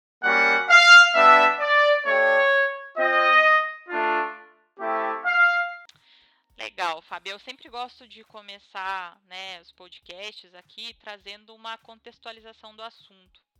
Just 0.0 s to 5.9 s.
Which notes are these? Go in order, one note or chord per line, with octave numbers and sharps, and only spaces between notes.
G3 A#3 C#4 F#4 F#5
F5
G3 B3 D4 E5
D5
A3 D4 G4 C#5
C4 F4 D#5
A3 D4 F4
A3 C4 E4 G4
F5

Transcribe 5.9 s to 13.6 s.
Legal, Fábio. Eu sempre gosto de começar né, os podcasts aqui trazendo uma contextualização do assunto.